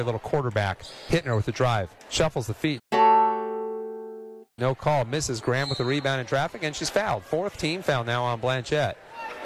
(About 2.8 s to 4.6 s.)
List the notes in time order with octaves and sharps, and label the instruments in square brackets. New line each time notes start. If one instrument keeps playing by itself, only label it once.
[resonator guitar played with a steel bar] A3 F#4 G4 A4 C#5